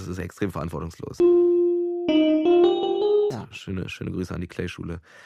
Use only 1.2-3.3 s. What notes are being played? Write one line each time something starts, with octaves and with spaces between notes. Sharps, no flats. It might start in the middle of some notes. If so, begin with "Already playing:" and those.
Already playing: F4
D#4
F4
G4
G4
G#4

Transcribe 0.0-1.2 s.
das ist extrem verantwortungslos.